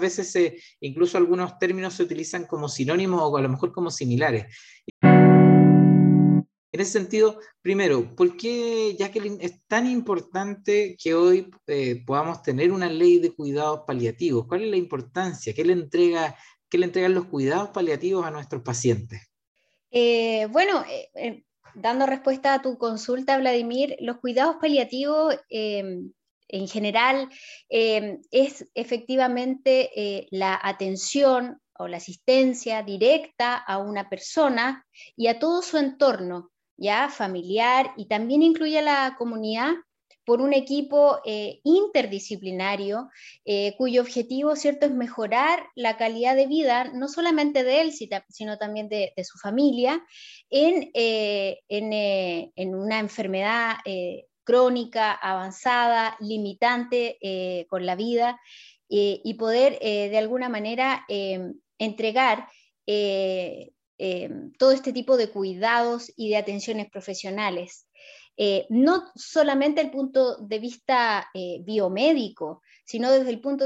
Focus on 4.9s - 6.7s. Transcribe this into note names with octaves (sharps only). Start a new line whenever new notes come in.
D3 F#3 B3 D4 F#4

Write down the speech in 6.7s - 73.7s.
en ese sentido, primero, ¿por qué, Jacqueline, es tan importante que hoy eh, podamos tener una ley de cuidados paliativos? ¿Cuál es la importancia? ¿Qué le, entrega, qué le entregan los cuidados paliativos a nuestros pacientes? Eh, bueno, eh, eh, dando respuesta a tu consulta, Vladimir, los cuidados paliativos em, en general em, es efectivamente la atención o la asistencia directa a una persona y a todo su entorno, ya familiar y también incluye a la comunidad por un equipo eh, interdisciplinario eh, cuyo objetivo, ¿cierto?, es mejorar la calidad de vida, no solamente de él, sino también de, su familia, en, eh, en, una enfermedad crónica, avanzada, limitante con la vida, y poder de alguna manera entregar todo este tipo de cuidados y de atenciones profesionales. Eh, no solamente el punto de vista eh, biomédico, sino desde el punto